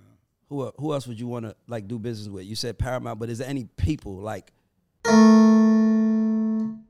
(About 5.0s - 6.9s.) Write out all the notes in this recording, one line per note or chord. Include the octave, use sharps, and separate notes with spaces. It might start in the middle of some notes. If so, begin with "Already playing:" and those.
A3 A#4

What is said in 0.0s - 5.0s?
Who who else would you want to like do business with? You said Paramount, but is there any people like